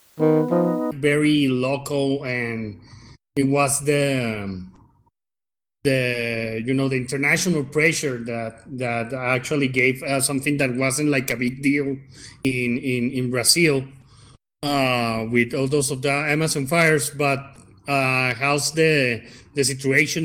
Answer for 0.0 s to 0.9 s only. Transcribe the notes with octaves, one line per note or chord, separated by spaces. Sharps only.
D#3 B3
F3 D#4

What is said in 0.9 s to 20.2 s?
very local and it was the um, the you know the international pressure that that actually gave uh, something that wasn't like a big deal in in in Brazil uh, with all those of the Amazon fires, but uh, how's the the situation